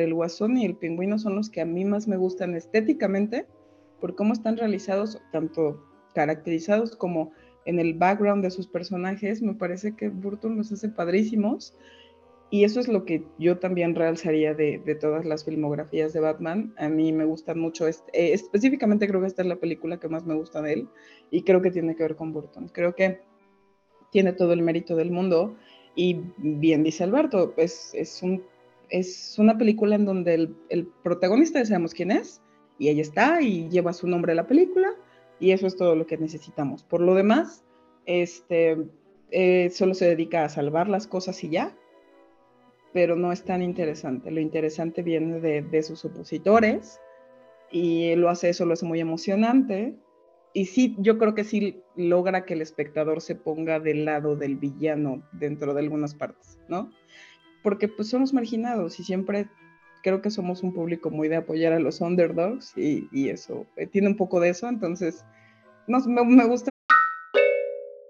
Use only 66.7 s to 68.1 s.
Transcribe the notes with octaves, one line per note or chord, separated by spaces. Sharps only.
D#6 E6 F#6 A#6
G#4 B4 C#5 D5 C#7 E7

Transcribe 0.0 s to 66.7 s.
el guasón y el pingüino son los que a mí más me gustan estéticamente por cómo están realizados, tanto caracterizados como en el background de sus personajes, me parece que Burton los hace padrísimos. Y eso es lo que yo también realzaría de, de todas las filmografías de Batman. A mí me gustan mucho, eh, específicamente creo que esta es la película que más me gusta de él y creo que tiene que ver con Burton. Creo que tiene todo el mérito del mundo y bien dice Alberto, es, es, un, es una película en donde el, el protagonista, sabemos quién es, y ahí está y lleva su nombre a la película y eso es todo lo que necesitamos. Por lo demás, este, eh, solo se dedica a salvar las cosas y ya, pero no es tan interesante. Lo interesante viene de, de sus opositores y lo hace eso, lo hace muy emocionante. Y sí, yo creo que sí logra que el espectador se ponga del lado del villano dentro de algunas partes, ¿no? Porque pues somos marginados y siempre creo que somos un público muy de apoyar a los underdogs y, y eso, eh, tiene un poco de eso, entonces no, me, gusta